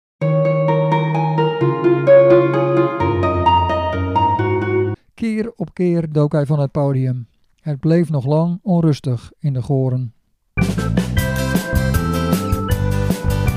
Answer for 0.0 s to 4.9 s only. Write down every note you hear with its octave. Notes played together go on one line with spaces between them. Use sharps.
D#3 C#5
C#5
A#4
A#4
G#5
A#4
C#3 F4
F4
C#5
F4
G#4
F4
F#2 A#4
G#2
F#2
D#5
F2
A#5
D#5
F#2 A#4
G#2 A#5
G#2 F#4
F#4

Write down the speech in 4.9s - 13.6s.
Keer op keer dook hij van het podium. Het bleef nog lang onrustig in de goren.